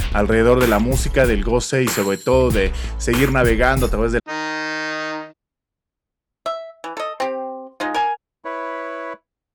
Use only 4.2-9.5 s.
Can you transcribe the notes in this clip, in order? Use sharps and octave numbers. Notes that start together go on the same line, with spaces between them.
D#3 D#4
E5
E3
A4 D#5
C4 G4
G#3 D#4 F4
A#4 G#5
E4 B4 C#5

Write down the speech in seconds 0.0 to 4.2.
alrededor de la música, del goce y sobre todo de seguir navegando a través de